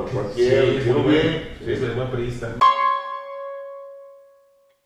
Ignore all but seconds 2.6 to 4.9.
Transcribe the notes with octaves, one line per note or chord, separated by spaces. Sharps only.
C#5 C6 C#6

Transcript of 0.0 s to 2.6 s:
cualquiera, es quiero muy buen, sí. es buen periodista.